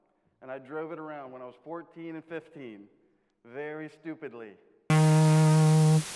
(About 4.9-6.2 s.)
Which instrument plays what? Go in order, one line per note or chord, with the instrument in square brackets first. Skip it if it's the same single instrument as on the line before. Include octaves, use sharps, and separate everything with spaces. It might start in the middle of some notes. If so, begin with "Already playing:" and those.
Already playing: [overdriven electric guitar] D#3